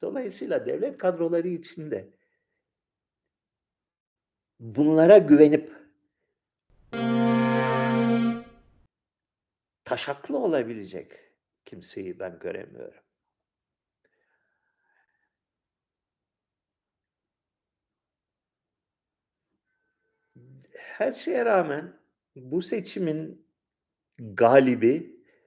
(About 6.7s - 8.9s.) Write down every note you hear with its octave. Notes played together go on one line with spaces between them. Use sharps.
C3 A#3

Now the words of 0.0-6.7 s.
Dolayısıyla devlet kadroları içinde bunlara güvenip